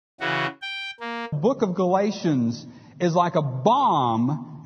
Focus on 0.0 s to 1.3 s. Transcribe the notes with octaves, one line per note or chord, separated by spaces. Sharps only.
C#3 E3 F#4
G5
A#3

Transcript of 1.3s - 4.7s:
book of Galatians is like a bomb